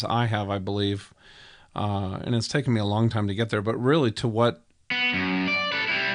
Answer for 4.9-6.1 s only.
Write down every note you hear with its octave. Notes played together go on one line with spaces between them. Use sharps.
B3
F#2
D5
A4 B4
G3 E4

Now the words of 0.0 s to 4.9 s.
I have, I believe, uh, and it's taken me a long time to get there, but really to what